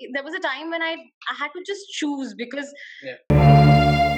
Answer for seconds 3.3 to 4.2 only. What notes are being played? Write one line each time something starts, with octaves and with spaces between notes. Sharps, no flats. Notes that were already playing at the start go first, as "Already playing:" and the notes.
Already playing: D2 D3
F5